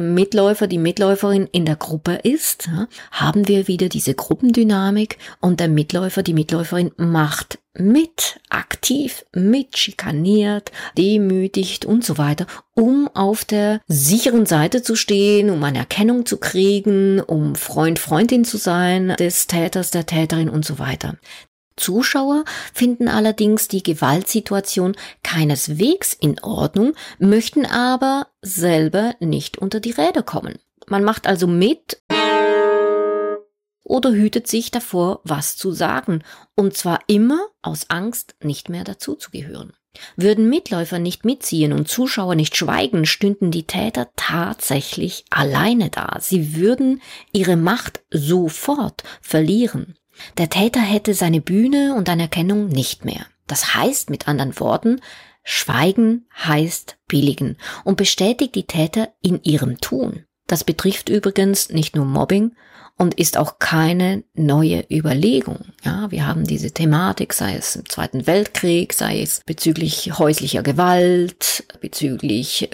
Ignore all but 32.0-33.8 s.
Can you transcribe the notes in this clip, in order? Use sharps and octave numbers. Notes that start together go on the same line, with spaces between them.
G#3 A3 D#4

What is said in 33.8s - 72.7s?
oder hütet sich davor, was zu sagen, und zwar immer aus Angst, nicht mehr dazuzugehören. Würden Mitläufer nicht mitziehen und Zuschauer nicht schweigen, stünden die Täter tatsächlich alleine da. Sie würden ihre Macht sofort verlieren. Der Täter hätte seine Bühne und Anerkennung nicht mehr. Das heißt mit anderen Worten, Schweigen heißt billigen und bestätigt die Täter in ihrem Tun. Das betrifft übrigens nicht nur Mobbing und ist auch keine neue Überlegung. Ja, wir haben diese Thematik, sei es im Zweiten Weltkrieg, sei es bezüglich häuslicher Gewalt, bezüglich